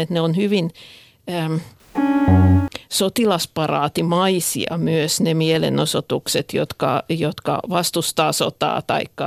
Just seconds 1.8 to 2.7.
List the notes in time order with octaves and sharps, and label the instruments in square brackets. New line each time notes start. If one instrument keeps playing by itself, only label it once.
[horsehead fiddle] C#4 D4
[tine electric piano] F#2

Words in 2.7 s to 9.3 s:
sotilasparaatimaisia myös ne mielenosoitukset, jotka, jotka vastustaa sotaa tai